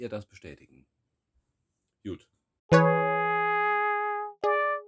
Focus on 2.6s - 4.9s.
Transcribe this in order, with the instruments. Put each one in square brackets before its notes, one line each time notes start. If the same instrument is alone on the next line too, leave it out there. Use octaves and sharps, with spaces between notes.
[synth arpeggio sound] E3 B4 C#5 [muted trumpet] G#4
[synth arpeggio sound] G#4 [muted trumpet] D5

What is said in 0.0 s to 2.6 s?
ihr das bestätigen? Gut.